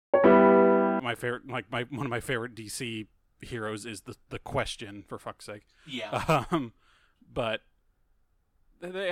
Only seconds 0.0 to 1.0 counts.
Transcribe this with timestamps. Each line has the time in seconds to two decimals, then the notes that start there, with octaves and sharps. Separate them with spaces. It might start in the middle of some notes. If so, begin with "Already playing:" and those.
0.14 C#5
0.24 G3 B3 E4 G4 B4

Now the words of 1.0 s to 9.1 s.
my favorite like my one of my favorite DC heroes is the the Question for fuck's sake. Yeah. Um, but they,